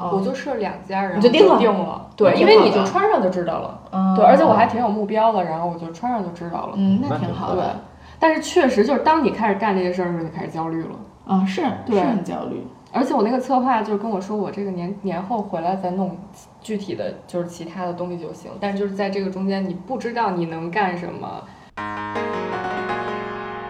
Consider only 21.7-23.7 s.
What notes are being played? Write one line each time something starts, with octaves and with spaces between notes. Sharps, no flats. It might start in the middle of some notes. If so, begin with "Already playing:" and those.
G#2
G#2
G#3 A#3 G#4
F#3
A#2 F#4
F#4
G#3
F#4
A#2 G#3 G#4
G#3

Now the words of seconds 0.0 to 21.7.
嗯我就试了两家，然后就定了定了。对，嗯因为你就穿上就知道了。嗯对，而且我还挺有目标的，然后我就穿上就知道了。嗯，那挺好的对，但是确实就是当你开始干这些事儿的时候，你就开始焦虑了。啊，是对是很焦虑，而且我那个策划就是跟我说，我这个年年后回来再弄具体的就是其他的东西就行。但是就是在这个中间，你不知道你能干什么，